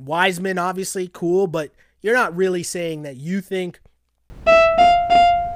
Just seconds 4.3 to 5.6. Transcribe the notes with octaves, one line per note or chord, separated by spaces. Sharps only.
E5
F5
F5